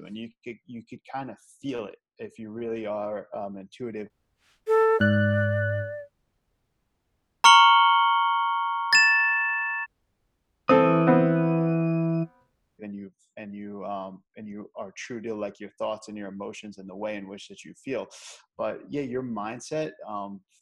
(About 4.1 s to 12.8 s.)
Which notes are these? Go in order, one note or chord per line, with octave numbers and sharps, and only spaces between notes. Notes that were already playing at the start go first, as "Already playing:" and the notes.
A4
G#2 D5 F#6
A#5 C#6 F6 C#7 F#7 G7
A6 E7
E3 C4 A4 D#6
B3 C4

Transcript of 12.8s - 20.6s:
and you and you um, and you are true to like your thoughts and your emotions and the way in which that you feel. But yeah your mindset um,